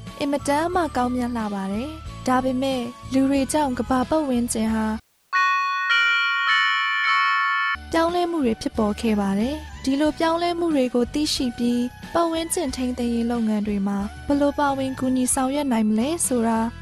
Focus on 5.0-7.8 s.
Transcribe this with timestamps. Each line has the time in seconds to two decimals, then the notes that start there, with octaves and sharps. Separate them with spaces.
5.33 C#6 F#6 A#6 D#7
5.90 F6 A#6 D7 F#7
6.47 E6 A6 C#7 F#7
7.04 C#6 E6 A6 C#7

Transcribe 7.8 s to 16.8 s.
ပြောင်းလဲမှုတွေဖြစ်ပေါ်ခဲ့ပါတယ်။ဒီလိုပြောင်းလဲမှုတွေကိုသိရှိပြီးပတ်ဝန်းကျင်ထိန်းသိမ်းရေးလုပ်ငန်းတွေမှာဘယ်လိုပါဝင်ကူညီဆောင်ရွက်နိုင်မလဲဆိုတာ